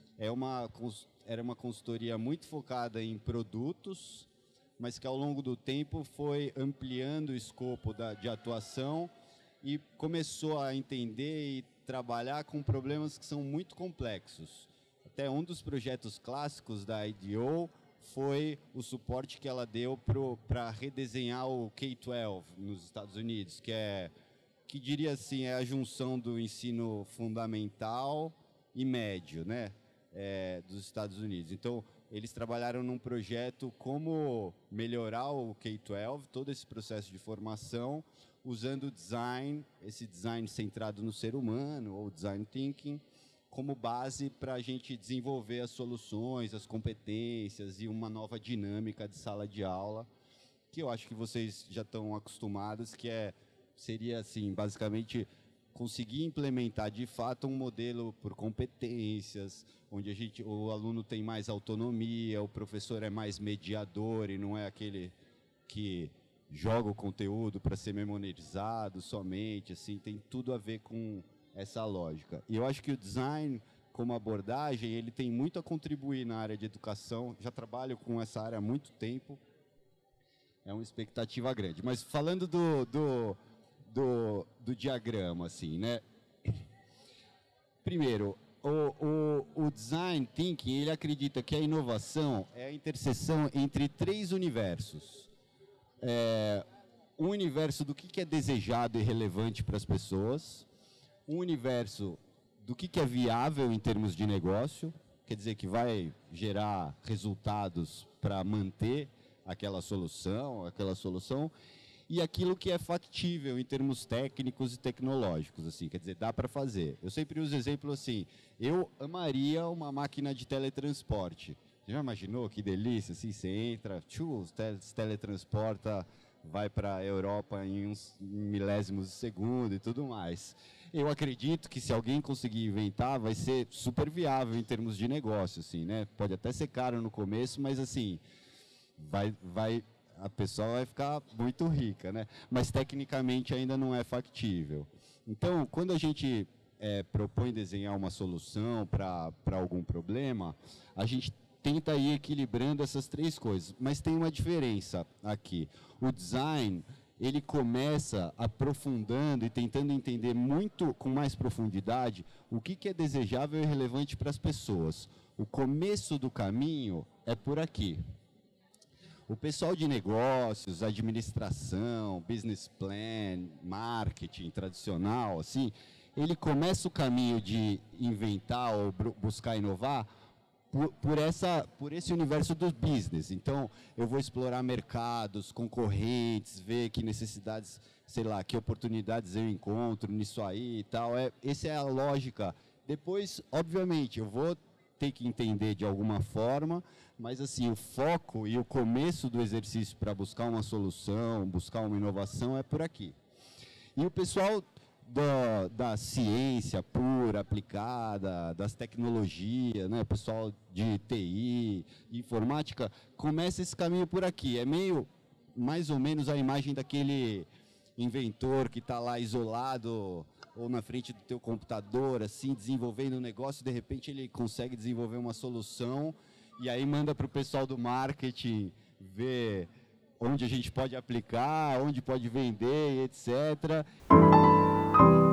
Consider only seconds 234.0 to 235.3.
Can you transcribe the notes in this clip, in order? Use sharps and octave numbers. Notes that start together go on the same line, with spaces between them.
G2 E3 A3 E4 C6
B5
A5
B5
D#6
C3 E3 G3 C6